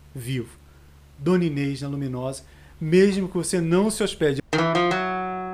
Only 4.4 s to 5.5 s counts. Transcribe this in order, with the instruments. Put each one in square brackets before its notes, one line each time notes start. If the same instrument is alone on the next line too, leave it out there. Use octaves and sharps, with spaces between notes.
[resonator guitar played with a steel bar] D#3
E3
F3
F#3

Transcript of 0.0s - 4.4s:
vivo. Dona Inês na Luminosa, mesmo que você não se hospede.